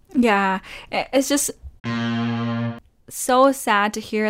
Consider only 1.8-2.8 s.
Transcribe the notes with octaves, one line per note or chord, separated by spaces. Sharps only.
A#2